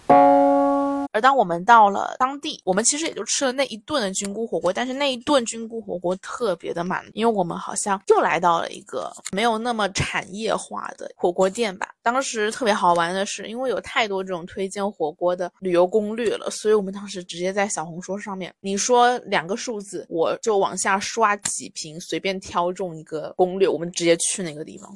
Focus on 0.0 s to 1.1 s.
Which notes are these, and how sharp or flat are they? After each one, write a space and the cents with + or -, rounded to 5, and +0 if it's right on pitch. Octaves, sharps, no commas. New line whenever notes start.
C#4 +15 F#5 -35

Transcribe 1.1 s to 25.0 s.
而当我们到了当地，我们其实也就吃了那一顿的菌菇火锅，但是那一顿菌菇火锅特别的满，因为我们好像。又来到了一个没有那么产业化的火锅店吧。当时特别好玩的是，因为有太多这种推荐火锅的旅游攻略了，所以我们当时直接在小红书上面，你说两个数字，我就往下刷几瓶，随便挑中一个攻略，我们直接去那个地方。